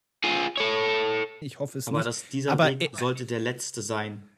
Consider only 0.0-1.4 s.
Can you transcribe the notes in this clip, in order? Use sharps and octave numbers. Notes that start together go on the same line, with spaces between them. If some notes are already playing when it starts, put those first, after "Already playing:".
F4 G#4
A4 C#5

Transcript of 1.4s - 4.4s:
Ich hoffe es Aber nicht. Das, dieser Aber Weg sollte der letzte sein.